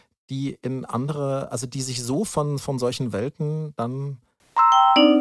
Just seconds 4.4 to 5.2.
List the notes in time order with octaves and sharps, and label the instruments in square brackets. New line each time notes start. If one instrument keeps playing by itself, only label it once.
[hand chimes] A#5 C6 E6
[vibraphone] G5
[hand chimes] C4 [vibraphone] D4 D#4 D5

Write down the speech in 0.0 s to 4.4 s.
die in andere, also die sich so von, von solchen Welten dann